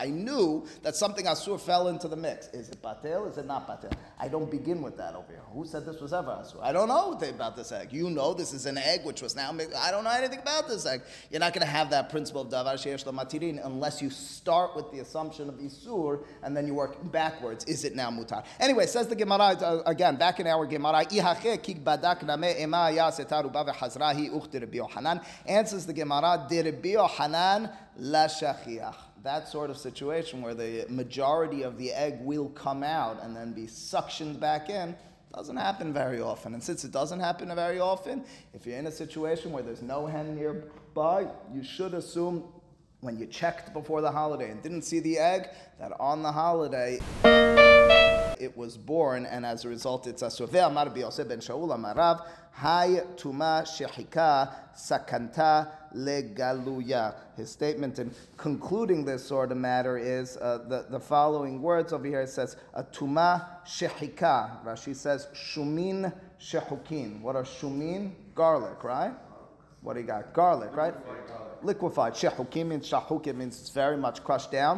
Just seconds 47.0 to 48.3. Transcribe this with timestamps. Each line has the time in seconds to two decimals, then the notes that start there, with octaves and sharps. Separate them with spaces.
47.24 A#3 D#5
47.57 D5
47.89 E5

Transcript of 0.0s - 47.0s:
I knew that something asur fell into the mix. Is it batel? Is it not batel? I don't begin with that over here. Who said this was ever asur? I don't know about this egg. You know this is an egg which was now. I don't know anything about this egg. You're not going to have that principle of davar sheyesh matirin unless you start with the assumption of isur and then you work backwards. Is it now mutar? Anyway, says the Gemara uh, again back in our Gemara. "Ihache kik badak name ema Yohanan." Answers the Gemara. Rabbi Yohanan la shachiach? That sort of situation where the majority of the egg will come out and then be suctioned back in. Doesn't happen very often. And since it doesn't happen very often, if you're in a situation where there's no hen nearby, you should assume when you checked before the holiday and didn't see the egg, that on the holiday